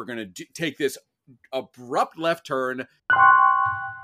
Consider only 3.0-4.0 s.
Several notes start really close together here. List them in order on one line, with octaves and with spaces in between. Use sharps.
F#6 C6 G5 C#6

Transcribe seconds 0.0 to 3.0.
going to d- take this abrupt left turn.